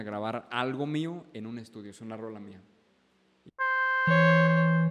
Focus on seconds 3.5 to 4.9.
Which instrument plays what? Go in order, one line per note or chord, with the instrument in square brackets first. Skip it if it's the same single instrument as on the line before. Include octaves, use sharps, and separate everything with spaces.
[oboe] C5
[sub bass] E3 [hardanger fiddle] C#5
[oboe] C5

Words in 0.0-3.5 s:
grabar algo mío en un estudio, es una rola mía. Y